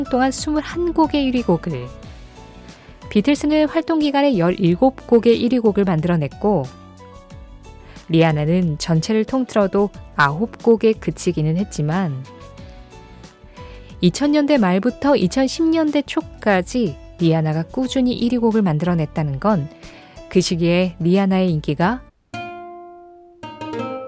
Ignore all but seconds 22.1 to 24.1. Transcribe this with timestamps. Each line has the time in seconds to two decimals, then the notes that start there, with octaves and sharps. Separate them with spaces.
22.34 F4
23.43 D#4
23.61 D#4
23.73 A#3
23.79 C4